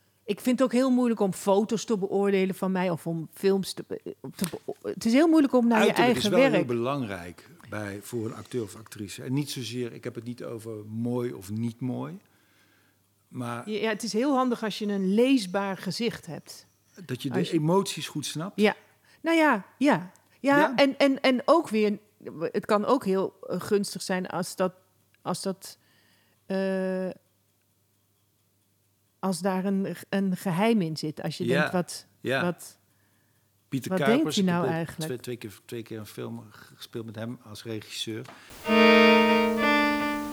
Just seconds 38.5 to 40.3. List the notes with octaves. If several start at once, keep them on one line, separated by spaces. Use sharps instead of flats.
A3 D#4 A#4
D4